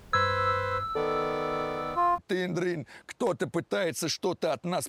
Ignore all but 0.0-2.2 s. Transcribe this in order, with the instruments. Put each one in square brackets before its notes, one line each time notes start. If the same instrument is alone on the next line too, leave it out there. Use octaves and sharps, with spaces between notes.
[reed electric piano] G2 G#6 [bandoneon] B4 C5 [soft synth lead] E6
[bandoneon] D#3 B3 D5 [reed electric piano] A4
[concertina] F4